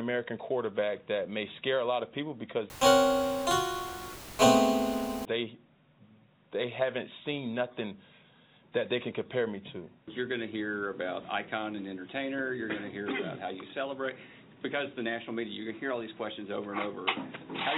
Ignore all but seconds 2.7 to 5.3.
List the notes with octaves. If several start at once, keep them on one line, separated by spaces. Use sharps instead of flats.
C4 C#4 A#4 F#5
F4 F#4
G#3 A3 B3 C4 D#4